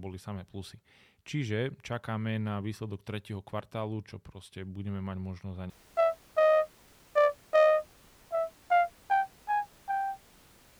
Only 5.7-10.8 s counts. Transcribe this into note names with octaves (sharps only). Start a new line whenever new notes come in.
E5
D#5
D5
D#5
E5
F5
G5
G#5
G5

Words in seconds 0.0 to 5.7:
boli samé plusy. Čiže čakáme na výsledok tretieho kvartálu, čo proste budeme mať možno za